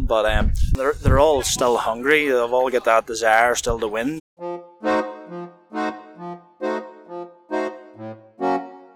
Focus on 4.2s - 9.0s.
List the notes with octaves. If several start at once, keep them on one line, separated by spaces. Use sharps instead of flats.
F3
A3 D#4 F#4 C5
F3
A3 D#4 F#4 C5
F3
A3 D#4 F#4 C5
F3
A3 D#4 F#4 C5
A2
F#3 A#3 C#4 F#4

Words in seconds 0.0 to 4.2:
But um, they're, they're all still hungry. They've all got that desire still to win.